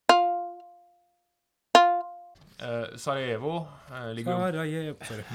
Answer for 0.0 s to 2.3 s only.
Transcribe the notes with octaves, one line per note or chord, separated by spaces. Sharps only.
F4
F4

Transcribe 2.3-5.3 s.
Eh, Sarajevo eh, ligger jo Sarajevo Sorry.